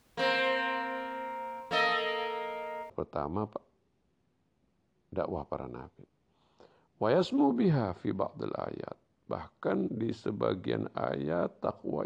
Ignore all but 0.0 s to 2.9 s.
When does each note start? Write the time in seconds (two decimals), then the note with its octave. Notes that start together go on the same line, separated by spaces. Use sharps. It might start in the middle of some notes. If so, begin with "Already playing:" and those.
0.17 A#3 C4
1.71 A#3 A4 D#5